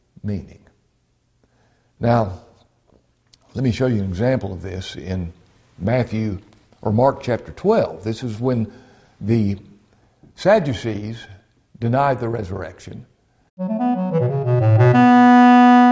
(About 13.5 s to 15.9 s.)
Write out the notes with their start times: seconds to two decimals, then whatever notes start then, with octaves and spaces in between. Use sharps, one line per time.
13.59 F#3
13.69 A3
13.79 B3
13.96 F#3
14.12 E3
14.20 B2
14.29 C#3
14.44 B2
14.60 A2
14.78 B2
14.94 B3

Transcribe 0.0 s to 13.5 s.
meaning. Now, let me show you an example of this in Matthew or Mark chapter 12. This is when the Sadducees denied the resurrection